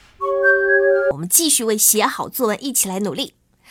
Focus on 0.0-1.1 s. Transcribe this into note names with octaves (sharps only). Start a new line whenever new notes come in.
G4 C#5 C#6
G6
G#6
F6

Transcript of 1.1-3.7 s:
我们继续为写好作文一起来努力